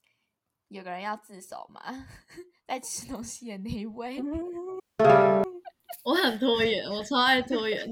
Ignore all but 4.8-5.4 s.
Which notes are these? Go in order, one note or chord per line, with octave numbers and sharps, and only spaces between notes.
A3
C#3
G3